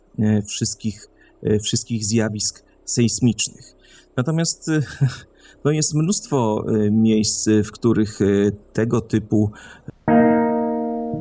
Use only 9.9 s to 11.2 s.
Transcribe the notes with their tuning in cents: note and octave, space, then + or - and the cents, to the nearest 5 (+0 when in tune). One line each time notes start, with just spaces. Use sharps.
A#3 +0 D#4 +0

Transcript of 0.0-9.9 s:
e, wszystkich, e, wszystkich zjawisk sejsmicznych. Natomiast e, no jest mnóstwo miejsc, w których tego typu